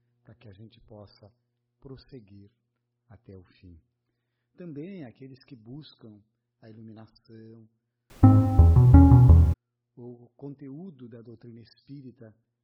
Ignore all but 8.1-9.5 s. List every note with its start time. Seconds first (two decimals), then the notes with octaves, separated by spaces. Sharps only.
8.23 G#2 C4
8.59 E2
8.76 B2
8.94 E2 C#4
9.11 B2
9.29 E2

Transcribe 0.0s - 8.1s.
para que a gente possa prosseguir até o fim. Também aqueles que buscam a iluminação,